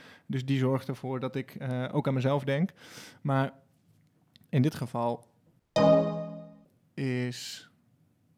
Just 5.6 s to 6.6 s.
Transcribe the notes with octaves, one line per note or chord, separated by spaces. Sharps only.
E3 G#3 C#4 D#5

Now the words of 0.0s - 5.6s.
Dus die zorgt ervoor dat ik uh, ook aan mezelf denk. Maar in dit geval